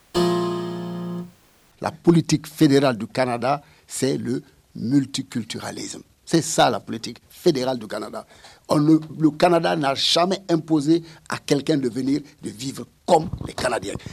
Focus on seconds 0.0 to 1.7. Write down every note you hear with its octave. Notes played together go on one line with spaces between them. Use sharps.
A#2 F3 G#3 E4 F4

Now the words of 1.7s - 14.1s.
la politique fédérale du Canada, c'est le multiculturalisme. C'est ça la politique fédérale du Canada. On ne- le Canada n'a jamais imposé à quelqu'un de venir de vivre comme les Canadiens.